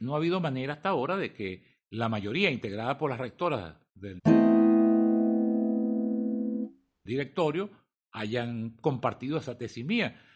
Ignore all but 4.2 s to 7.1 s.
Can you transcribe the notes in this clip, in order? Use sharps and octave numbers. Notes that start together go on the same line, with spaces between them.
A3 B3 C4 E4 D#5